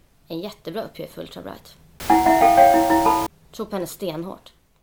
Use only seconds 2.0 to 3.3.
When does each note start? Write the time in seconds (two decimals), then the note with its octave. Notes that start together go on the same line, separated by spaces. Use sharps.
2.10 E4 F#5 G#5
2.26 E4 E5 F#5
2.41 A4 F5 G5
2.57 C#5 F5 G5
2.74 E4
2.90 E4
3.05 A4 A5 B5